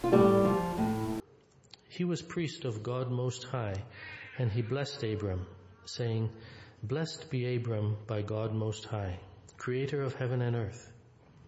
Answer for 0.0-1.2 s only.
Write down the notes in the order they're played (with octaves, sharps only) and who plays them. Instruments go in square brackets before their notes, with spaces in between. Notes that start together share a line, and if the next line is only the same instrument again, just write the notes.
[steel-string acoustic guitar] F4
A2 G3 G4
F3
A2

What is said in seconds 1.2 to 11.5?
he was priest of God Most High, and he blessed Abram, saying, Blessed be Abram by God Most High, creator of heaven and earth.